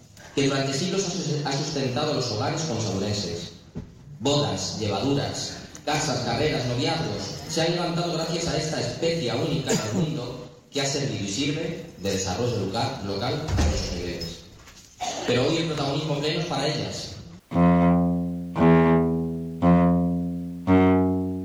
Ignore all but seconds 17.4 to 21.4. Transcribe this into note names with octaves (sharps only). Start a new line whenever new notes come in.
F2
E2
F2
F#2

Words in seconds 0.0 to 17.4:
que durante siglos ha sustentado los hogares consaurenses. Bodas, llevaduras, casas, carreras, noviazgos, se han levantado gracias a esta especie única en mundo que ha servido y sirve de desarrollo local, local a nuestros niveles. Pero hoy el protagonismo pleno es para ellas,